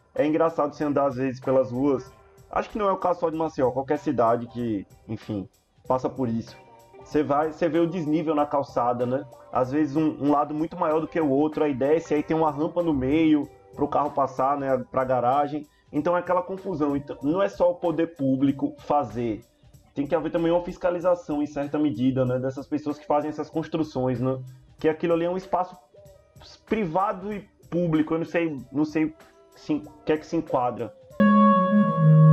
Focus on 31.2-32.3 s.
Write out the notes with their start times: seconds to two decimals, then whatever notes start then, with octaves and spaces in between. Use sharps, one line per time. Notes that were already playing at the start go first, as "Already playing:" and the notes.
Already playing: G#3 C#5
31.54 F#3
31.69 G#3
31.84 E3
31.99 D#3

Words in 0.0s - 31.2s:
é engraçado você andar às vezes pelas ruas. Acho que não é o caso só de Maceió, qualquer cidade que, enfim, passa por isso. Você vai, você vê o desnível na calçada, né? Às vezes um, um lado muito maior do que o outro, aí desce, aí tem uma rampa no meio para o carro passar, né, para a garagem. Então é aquela confusão. Então, não é só o poder público fazer, tem que haver também uma fiscalização em certa medida, né, dessas pessoas que fazem essas construções, né? Que aquilo ali é um espaço privado e público, eu não sei, não sei se o que é que se enquadra,